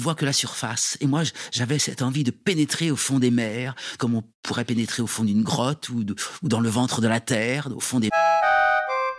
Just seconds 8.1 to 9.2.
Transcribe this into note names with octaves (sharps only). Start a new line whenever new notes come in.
E5 G#5
D#5 F#5 G5
C5 D6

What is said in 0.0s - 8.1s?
voit que la surface. Et moi, j'avais cette envie de pénétrer au fond des mers, comme on pourrait pénétrer au fond d'une grotte ou, dans le ventre de la terre, au fond des